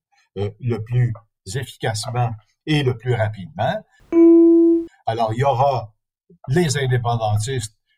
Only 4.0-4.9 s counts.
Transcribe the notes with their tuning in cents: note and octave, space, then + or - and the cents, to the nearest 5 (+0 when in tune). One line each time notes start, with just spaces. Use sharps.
E4 +25